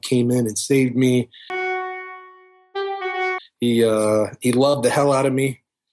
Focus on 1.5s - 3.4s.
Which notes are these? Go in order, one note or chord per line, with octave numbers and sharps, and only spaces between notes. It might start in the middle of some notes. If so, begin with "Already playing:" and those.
Already playing: F#4
G4
F#4
F#4